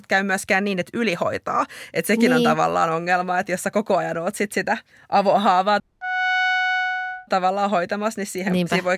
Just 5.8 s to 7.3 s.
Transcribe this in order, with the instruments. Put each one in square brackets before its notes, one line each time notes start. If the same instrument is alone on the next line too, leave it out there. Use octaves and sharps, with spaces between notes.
[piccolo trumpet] F#5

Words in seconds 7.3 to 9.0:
tavallaan hoitamassa, niin siihen, siihen voi